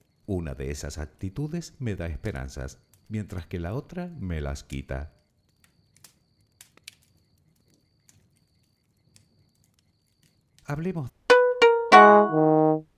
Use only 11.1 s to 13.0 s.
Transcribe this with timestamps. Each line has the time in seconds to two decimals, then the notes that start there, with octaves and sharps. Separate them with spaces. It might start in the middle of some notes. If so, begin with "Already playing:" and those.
11.30 B4
11.62 A#4
11.92 G#3 E4 F#4 F#5
12.32 D#3